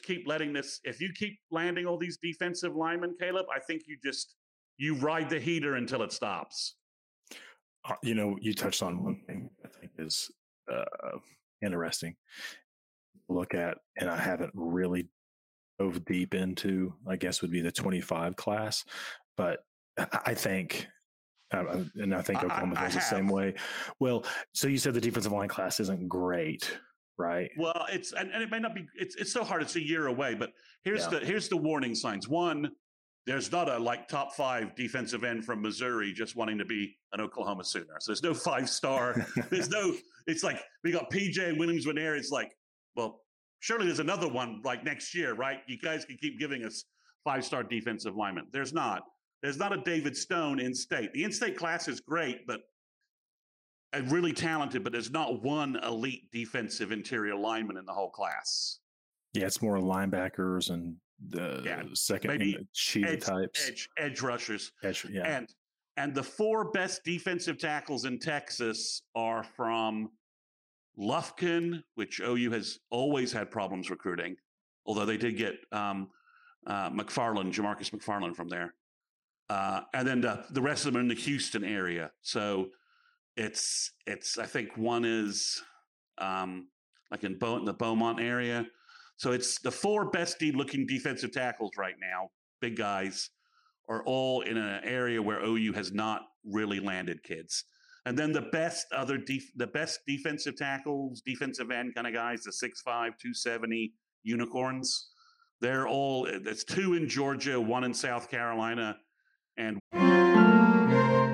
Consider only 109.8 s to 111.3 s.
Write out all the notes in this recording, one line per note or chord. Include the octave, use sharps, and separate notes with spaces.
F#3 C4 F4
F#3 A3 A#3 F6
C3 A#4 C5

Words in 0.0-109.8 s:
keep letting this if you keep landing all these defensive linemen, Caleb, I think you just you ride the heater until it stops. Uh, you know, you touched on one thing I think is uh, interesting. Look at, and I haven't really dove deep into, I guess would be the 25 class, but I think and I think Oklahoma feels the same way. Well, so you said the defensive line class isn't great, right? Well, it's and, and it may not be. It's it's so hard. It's a year away. But here's yeah. the here's the warning signs. One, there's not a like top five defensive end from Missouri just wanting to be an Oklahoma Sooner. So there's no five star. there's no. It's like we got PJ and Williams Nwaneri. It's like, well, surely there's another one like next year, right? You guys can keep giving us five star defensive linemen. There's not. There's not a David Stone in state. The in state class is great, but and really talented, but there's not one elite defensive interior lineman in the whole class. Yeah, it's more linebackers and the yeah, second sheet edge, types, edge, edge rushers, edge, yeah. and and the four best defensive tackles in Texas are from Lufkin, which OU has always had problems recruiting, although they did get um, uh, McFarland, Jamarcus McFarland from there. Uh, and then the, the rest of them are in the Houston area. So it's it's I think one is um, like in, in the Beaumont area. So it's the four best looking defensive tackles right now, big guys, are all in an area where OU has not really landed kids. And then the best other def- the best defensive tackles, defensive end kind of guys, the 6'5, 270 unicorns. They're all there's two in Georgia, one in South Carolina, and